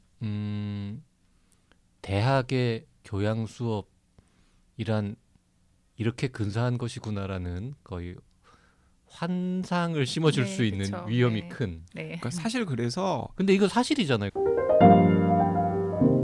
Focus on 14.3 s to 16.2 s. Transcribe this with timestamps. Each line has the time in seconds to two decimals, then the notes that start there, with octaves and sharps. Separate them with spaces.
14.35 G4
14.46 A#4
14.57 C5
14.69 D#5
14.80 G2 F3 A#3 F5
15.28 F5
15.40 G5
15.55 F5
15.71 G4
15.92 D#5
16.00 C3 D#3 A#3 C5